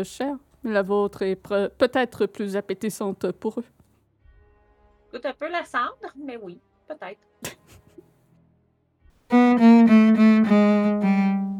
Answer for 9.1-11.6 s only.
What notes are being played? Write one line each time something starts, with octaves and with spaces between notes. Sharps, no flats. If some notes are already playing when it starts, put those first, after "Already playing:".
B3
A#3
A3
A3
G#3
G3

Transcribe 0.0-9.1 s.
chair, la vôtre est peut-être plus appétissante pour eux. Goûte un peu la cendre, mais oui, peut-être.